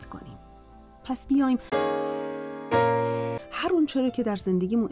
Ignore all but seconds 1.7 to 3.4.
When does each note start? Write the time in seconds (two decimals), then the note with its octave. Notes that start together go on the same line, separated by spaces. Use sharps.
1.72 D#3 A#3 C#4 G#4
2.71 A#2 A#3 C#4 A#4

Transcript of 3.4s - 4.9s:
هر اون که در زندگیمون